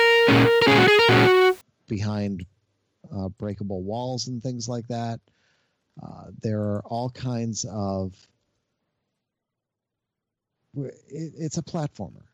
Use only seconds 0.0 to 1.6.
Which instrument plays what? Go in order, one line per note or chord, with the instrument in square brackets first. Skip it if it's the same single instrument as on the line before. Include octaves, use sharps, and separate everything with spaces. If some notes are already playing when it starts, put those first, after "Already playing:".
Already playing: [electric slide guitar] A#4
A#2 G#3 C#4
A#4
A#2 G#3 C#4 G#4
F#4
G#4
A#4
A#2 G#3 C#4 F#4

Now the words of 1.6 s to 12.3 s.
behind uh, breakable walls and things like that. Uh, there are all kinds of. It, it's a platformer.